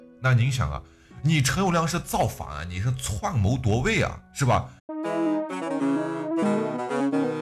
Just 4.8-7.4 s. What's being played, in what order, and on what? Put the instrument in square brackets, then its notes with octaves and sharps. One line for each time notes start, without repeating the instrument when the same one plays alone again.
[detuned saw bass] D#4
[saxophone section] E3 G#3 [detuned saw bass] E4
[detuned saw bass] D#4
[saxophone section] F#3 [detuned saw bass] C#4
[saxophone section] E3
[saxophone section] D#3 [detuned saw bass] C#4
[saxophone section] C#3 E3 [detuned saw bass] C#4
[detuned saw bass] D#4
E4
D#4
E4
[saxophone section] E3
[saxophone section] B2 D#3 [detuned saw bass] G#3
[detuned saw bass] A3
[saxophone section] B2 [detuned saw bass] B3
[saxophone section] C#3 [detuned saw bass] B3
[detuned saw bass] C#4
[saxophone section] B2 D#3 [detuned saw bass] C#4
[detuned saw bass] B3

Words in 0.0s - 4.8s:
那您想啊，你陈友谅是造反啊，你是篡谋夺位啊，是吧？